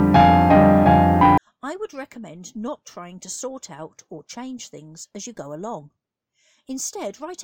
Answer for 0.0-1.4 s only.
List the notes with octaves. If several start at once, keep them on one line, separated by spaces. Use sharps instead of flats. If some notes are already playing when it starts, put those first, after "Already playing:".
Already playing: F2 D3 G3
F2 F5 G#5
D3 G3 D#5 G5
F2 F5 G#5
D3 G5 B5